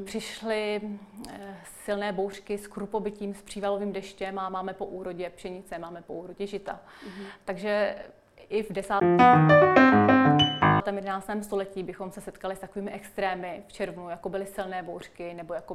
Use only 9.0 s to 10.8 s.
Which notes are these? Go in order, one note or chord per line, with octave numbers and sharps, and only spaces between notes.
F3
B3
D#3
D5
F#4
C4
G#2
C4
D3
F#7
G#1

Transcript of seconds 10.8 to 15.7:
11. století bychom se setkali s takovými extrémy v červnu, jako byly silné bouřky nebo jako